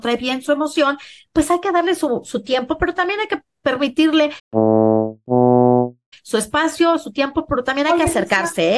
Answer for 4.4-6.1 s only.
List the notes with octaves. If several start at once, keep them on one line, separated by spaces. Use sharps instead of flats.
A2
B2